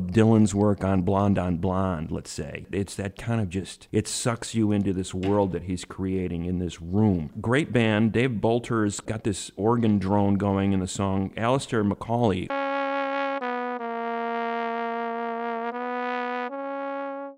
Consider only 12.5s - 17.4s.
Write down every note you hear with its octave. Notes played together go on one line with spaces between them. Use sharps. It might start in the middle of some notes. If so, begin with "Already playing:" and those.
Already playing: C#4
B3
A#3
B3
C#4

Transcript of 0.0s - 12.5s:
Dylan's work on Blonde on Blonde, let's say. It's that kind of just, it sucks you into this world that he's creating in this room. Great band. Dave Boulter's got this organ drone going in the song. Alistair Macaulay,